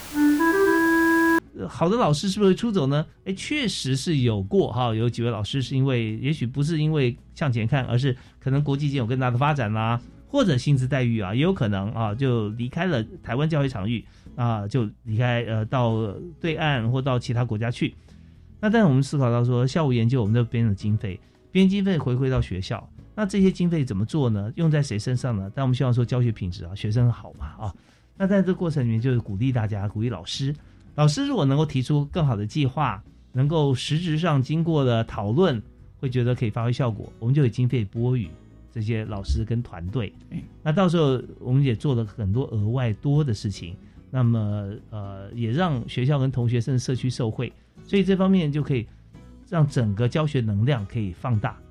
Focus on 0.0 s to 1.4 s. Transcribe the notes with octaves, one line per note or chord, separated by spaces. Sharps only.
D4
E4
G4
E4